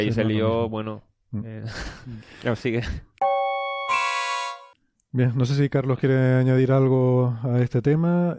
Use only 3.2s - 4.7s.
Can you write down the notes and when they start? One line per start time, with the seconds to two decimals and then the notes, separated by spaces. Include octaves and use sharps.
3.21 C#5 G5 C#6
3.89 B4 C#5 F5 C6 D7 E7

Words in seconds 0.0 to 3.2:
y ahí se lió, bueno... Mm. Eh, sigue.